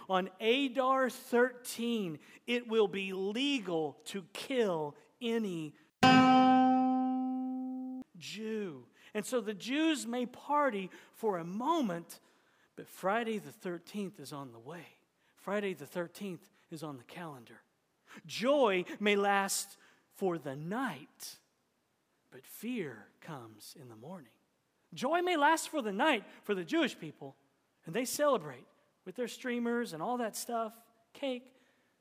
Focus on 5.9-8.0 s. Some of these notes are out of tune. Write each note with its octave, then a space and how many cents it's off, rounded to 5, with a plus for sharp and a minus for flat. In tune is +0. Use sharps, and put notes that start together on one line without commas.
C4 -25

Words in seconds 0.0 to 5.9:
On Adar 13, it will be legal to kill any